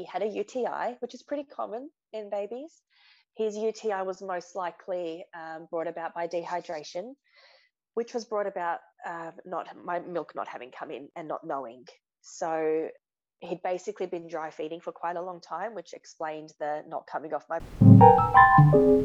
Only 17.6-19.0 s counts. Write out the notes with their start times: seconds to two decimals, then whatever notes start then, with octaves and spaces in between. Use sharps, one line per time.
17.81 A2 C#3 F#3 G#3 C4
18.01 A#4 B4 G5 G#5 A#5
18.18 E6
18.34 G5 B5 C6 A6
18.58 D3
18.73 C4 G#4 D5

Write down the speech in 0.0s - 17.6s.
had a UTI, which is pretty common in babies. His UTI was most likely um, brought about by dehydration, which was brought about uh, not my milk not having come in and not knowing. So he'd basically been dry feeding for quite a long time, which explained the not coming off my